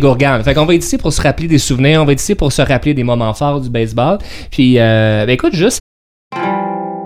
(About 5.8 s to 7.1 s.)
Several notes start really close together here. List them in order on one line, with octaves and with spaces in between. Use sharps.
C4 F3 E3 G3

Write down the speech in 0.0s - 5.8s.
Gourgane. Fait qu'on va être ici pour se rappeler des souvenirs, on va être ici pour se rappeler des moments forts du baseball. Puis, euh, ben écoute, juste